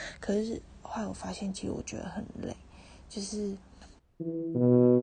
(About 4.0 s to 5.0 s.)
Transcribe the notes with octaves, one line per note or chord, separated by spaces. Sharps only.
E3
B2